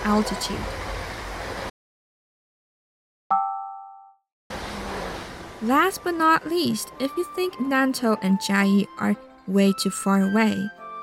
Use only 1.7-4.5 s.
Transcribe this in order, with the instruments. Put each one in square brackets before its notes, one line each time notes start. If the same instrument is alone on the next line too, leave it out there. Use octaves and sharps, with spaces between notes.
[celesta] G5 A5 D6 E6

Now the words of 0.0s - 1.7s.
altitude.